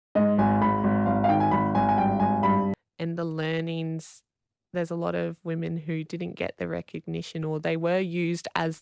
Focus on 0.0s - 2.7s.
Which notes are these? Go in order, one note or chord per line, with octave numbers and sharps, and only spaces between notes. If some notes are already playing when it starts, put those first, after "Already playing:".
G#2 D#5
G#1 G#5
G#2 B5
G#1
G#1 F5
F5
D#3 G5
G#5
G#1 B5
G#1 G#5
G#5
G2 G5
G#1 G#5
G2 B5